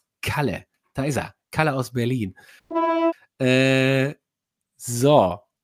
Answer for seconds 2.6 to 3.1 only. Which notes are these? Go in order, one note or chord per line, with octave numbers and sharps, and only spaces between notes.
E4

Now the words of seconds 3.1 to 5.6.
Äh, so,